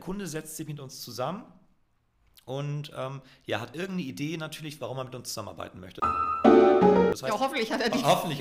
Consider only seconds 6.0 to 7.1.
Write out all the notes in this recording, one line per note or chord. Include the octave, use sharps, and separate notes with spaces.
D#6 E6
A3 D4 F4 F#4 F#5 G5
F#3 G#4
A#4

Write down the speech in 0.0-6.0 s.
Kunde setzt sich mit uns zusammen und ähm, ja, hat irgendeine Idee natürlich, warum er mit uns zusammenarbeiten möchte.